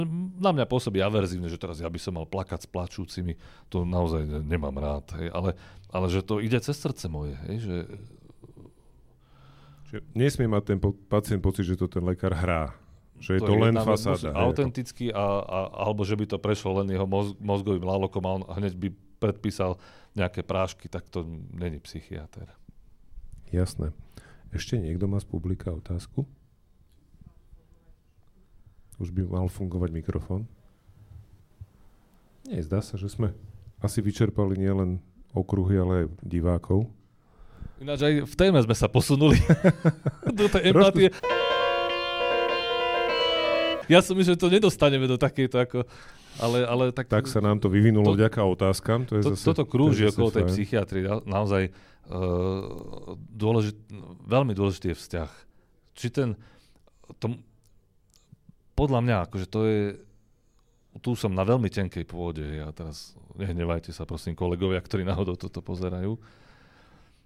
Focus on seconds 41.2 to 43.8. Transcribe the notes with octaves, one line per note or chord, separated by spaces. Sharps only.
B4
F4 A#4 C5
B4 C#5
A#4 C5
B4 C#5
F4
B4 C#5
A#4 C5
B4
F4 A#4 C5
A#4
B4
B4
A#4 C5
E4 A#4 C5
B4 C#5
E5
D#5
D5
C#5 D#5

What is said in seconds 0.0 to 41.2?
na mňa pôsobí averzívne, že teraz ja by som mal plakať s plačúcimi, to naozaj nemám rád, hej, ale, ale že to ide cez srdce moje, hej, že... Čiže nesmie mať ten po, pacient pocit, že to ten lekár hrá, že je to, to len fasáda. Autenticky, a, a, alebo že by to prešlo len jeho moz, mozgovým lálokom a on hneď by predpísal nejaké prášky, tak to není psychiatr. Jasné. Ešte niekto má z publika otázku? Už by mal fungovať mikrofón. Nie, zdá sa, že sme asi vyčerpali nielen okruhy, ale aj divákov. Ináč aj v téme sme sa posunuli do tej empatie.